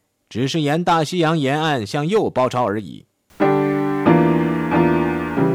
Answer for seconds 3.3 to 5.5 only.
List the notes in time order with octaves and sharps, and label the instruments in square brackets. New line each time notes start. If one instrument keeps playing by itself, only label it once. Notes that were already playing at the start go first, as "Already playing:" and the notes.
[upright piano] D3 G3 D4 G4
E2 E3 A#3 D4 F4
E2 E3 A#3 D4 F4
C#3 E3 G3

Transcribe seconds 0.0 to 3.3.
只是沿大西洋沿岸向右包抄而已。